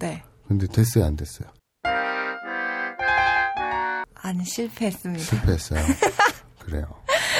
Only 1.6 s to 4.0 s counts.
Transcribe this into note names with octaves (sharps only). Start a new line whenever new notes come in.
G3 C4 D#4 G4 A#4 F5
G3 B3 E4 G4 C5
F4 G#4 C5 G5
G#5
G5
G#5
G5
A#3 D4 F#4 G#5
A#5